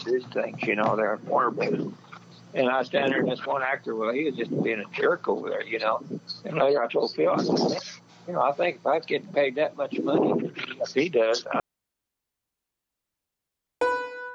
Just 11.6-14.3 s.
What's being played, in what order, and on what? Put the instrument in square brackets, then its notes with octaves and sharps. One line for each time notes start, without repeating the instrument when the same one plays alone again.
[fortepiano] B4